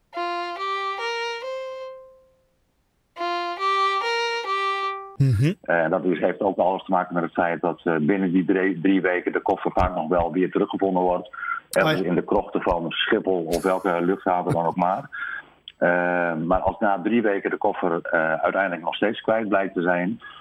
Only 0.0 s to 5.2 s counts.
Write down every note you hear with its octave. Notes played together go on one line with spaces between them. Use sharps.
F4
G4
A#4
C5
F4
G4
A#4
G4